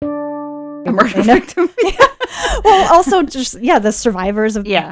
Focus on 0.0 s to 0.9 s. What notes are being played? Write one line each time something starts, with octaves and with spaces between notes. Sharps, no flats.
D4 D5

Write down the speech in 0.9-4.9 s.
A murder victim. well, also just yeah, the survivors of Yeah.